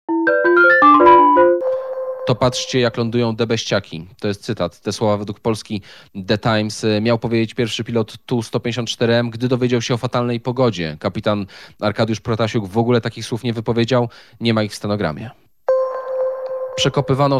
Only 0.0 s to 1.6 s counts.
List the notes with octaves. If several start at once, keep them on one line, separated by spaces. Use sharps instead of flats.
E4
B4 D5 G6
F4 G6
F6
C5
A6
D4 D6
C6
F4 B4 D5
B5
D4
F4 C5